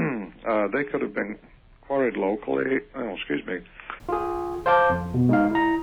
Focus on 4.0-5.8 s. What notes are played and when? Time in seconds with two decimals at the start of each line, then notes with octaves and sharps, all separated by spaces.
4.09 F4 G#4
4.66 C5 F5 A5 D6 G6
4.89 F2
5.14 B2
5.29 G#3 D#4 F5
5.51 E4 A#5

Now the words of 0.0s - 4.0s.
uh, they could have been quarried locally. Oh, excuse me.